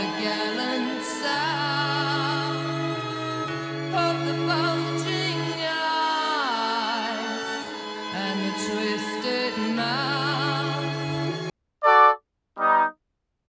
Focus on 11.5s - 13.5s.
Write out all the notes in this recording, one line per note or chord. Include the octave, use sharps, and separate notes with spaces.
F#4 A4 D5
G3 B3 D#4